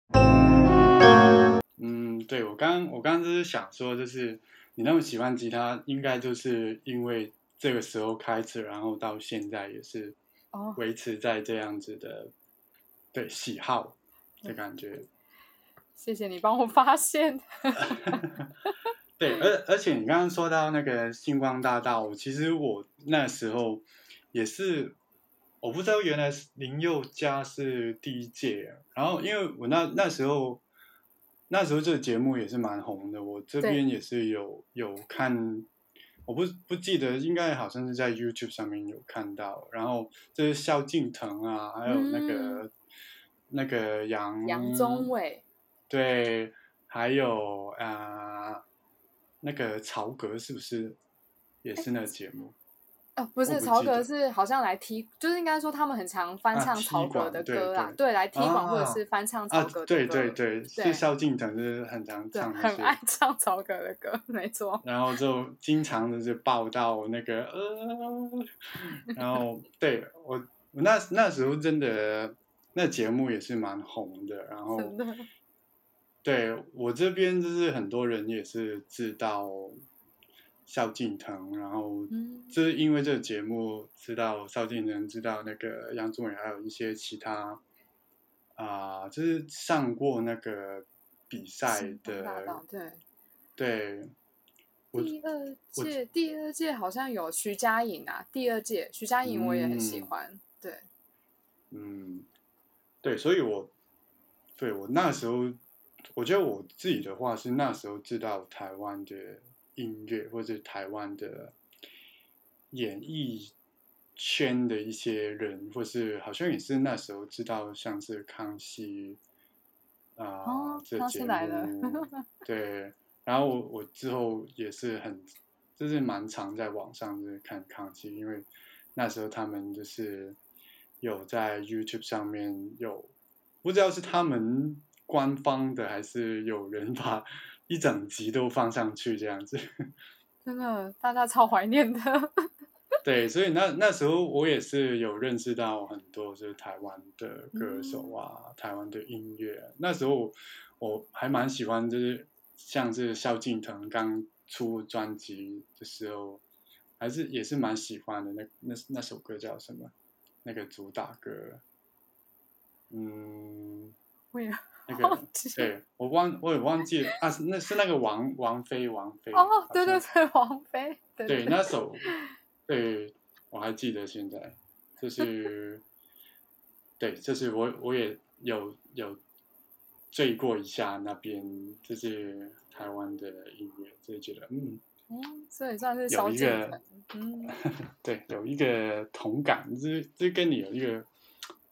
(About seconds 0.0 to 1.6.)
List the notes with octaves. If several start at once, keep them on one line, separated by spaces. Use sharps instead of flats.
A1 C3 C4 D#4 F4 E7
F#4
F#2 A2 A#3 A4 C#5 G6 G#6